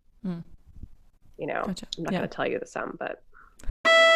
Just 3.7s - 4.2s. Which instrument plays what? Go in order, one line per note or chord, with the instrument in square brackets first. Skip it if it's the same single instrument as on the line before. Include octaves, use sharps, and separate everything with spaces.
[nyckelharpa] E5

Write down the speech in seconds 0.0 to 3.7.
Hmm. You know, Gotcha. I'm not Yeah. going to tell you the sum, but